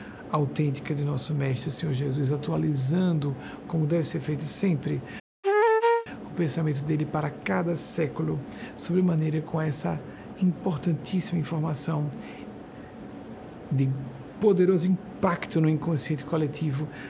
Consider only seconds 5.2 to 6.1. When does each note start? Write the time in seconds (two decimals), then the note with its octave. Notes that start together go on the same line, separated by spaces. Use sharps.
5.45 G4
5.52 G#4
5.62 A#4
5.67 A4
5.82 A#4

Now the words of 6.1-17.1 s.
o pensamento dele para cada século, sobre maneira com essa importantíssima informação de poderoso impacto no inconsciente coletivo,